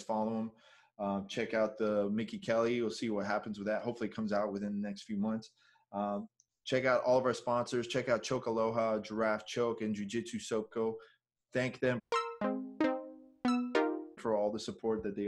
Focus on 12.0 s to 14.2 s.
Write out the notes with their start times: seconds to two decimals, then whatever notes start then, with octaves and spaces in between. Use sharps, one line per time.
12.12 A#4 C6 E6
12.41 G#3 C4
12.81 C4 D#4
13.45 B3 E6
13.75 D#4 F4 G4 A#4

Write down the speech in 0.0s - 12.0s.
follow him. Um, check out the Mickey Kelly. We'll see what happens with that. Hopefully, comes out within the next few months. Um, check out all of our sponsors. Check out Choke Aloha, Giraffe Choke, and Jiu Jitsu Soapco. Thank them